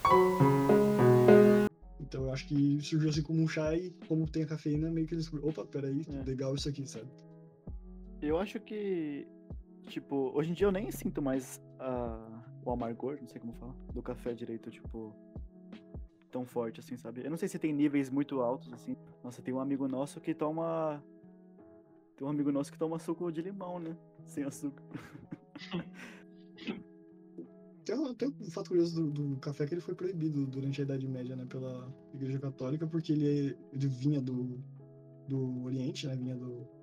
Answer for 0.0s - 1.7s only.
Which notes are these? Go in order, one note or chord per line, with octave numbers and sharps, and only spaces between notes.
C#6
F#3 B5
C#3
G#3
B2
G#3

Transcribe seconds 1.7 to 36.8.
Então eu acho que surgiu assim como um chá e como tem a cafeína, meio que eles. Opa, peraí, É. legal isso aqui, sabe? Eu acho que, tipo, hoje em dia eu nem sinto mais a, o amargor, não sei como falar, do café direito, tipo, tão forte assim, sabe? Eu não sei se tem níveis muito altos, assim. Nossa, tem um amigo nosso que toma. Tem um amigo nosso que toma suco de limão, né? Sem açúcar. Tem tem um fato curioso do, do café que ele foi proibido durante a Idade Média, né, pela Igreja Católica, porque ele, ele vinha do, do Oriente, né, vinha do,